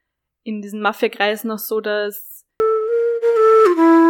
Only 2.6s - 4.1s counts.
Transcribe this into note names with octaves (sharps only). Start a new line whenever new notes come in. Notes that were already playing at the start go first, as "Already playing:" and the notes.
Already playing: A4
A#4
A#4
A#4
A4
F4
E4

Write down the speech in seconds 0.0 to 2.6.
in diesen Mafia-Kreisen noch so, dass